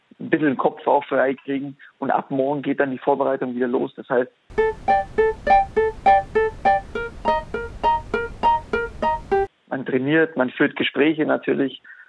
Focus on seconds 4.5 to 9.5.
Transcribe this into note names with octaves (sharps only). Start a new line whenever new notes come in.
A4
D5 G5
A4
D5 G5
A4
D5 G5
A4
D5 G5
A#4
D#5 A#5
A#4
D#5 A#5
A#4
D#5 A#5
A#4
D#5 A#5
G4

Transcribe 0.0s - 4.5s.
ein bisschen den Kopf auch frei kriegen und ab morgen geht dann die Vorbereitung wieder los. Das heißt,